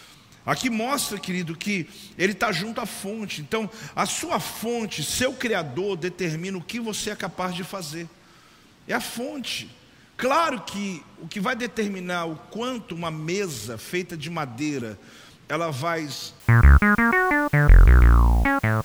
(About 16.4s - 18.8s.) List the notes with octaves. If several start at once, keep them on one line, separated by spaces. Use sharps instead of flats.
A#2
C#2
G#3
A#3
F#4
D4
D3
F1
B1
A#1
C#4
A2